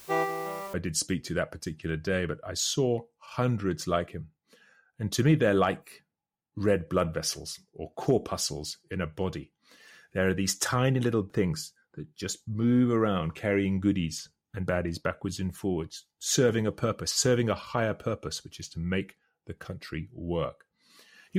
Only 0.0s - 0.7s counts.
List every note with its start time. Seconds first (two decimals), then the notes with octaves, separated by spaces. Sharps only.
0.09 E3 G4
0.27 E3
0.45 G3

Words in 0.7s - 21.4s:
I did speak to that particular day, but I saw hundreds like him. And to me, they're like red blood vessels or corpuscles in a body. There are these tiny little things that just move around carrying goodies and baddies backwards and forwards, serving a purpose, serving a higher purpose, which is to make the country work. He